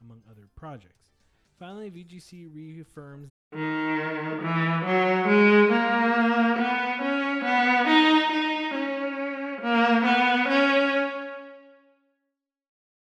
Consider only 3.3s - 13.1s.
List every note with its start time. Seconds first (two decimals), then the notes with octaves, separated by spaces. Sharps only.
3.55 D#3
4.42 E3
4.85 F#3
5.28 G#3
5.72 A#3
6.59 B3
7.02 C#4
7.45 B3
7.88 D#4
8.32 D#4
8.75 C#4
9.61 A#3
10.05 B3
10.49 C#4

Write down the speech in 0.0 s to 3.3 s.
among other projects. Finally, VGC reaffirms